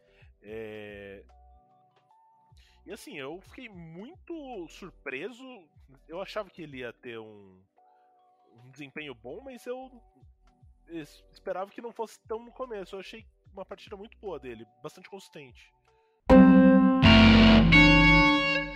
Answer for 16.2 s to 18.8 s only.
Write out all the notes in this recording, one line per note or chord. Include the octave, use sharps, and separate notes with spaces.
F#3 G3 C4 C5
F#1 E2 E3 A3 A#4
D4 C#5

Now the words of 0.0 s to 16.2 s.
É... E assim, eu fiquei muito surpreso. Eu achava que ele ia ter um, um desempenho bom, mas eu esperava que não fosse tão no começo. Eu achei uma partida muito boa dele, bastante consistente.